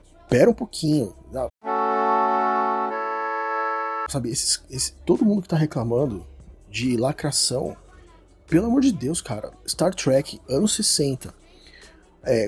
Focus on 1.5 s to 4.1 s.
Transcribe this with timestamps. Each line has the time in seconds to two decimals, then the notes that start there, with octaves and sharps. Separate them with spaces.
1.63 A3 C#4 F#4 A4
2.90 E4 A4 C#5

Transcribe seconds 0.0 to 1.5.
pera um pouquinho, ah,